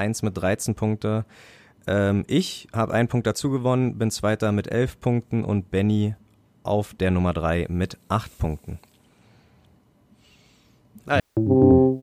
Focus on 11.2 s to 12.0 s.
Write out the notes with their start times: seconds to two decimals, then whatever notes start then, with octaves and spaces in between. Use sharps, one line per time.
11.37 A2
11.47 G2 C3
11.62 G2
11.71 F2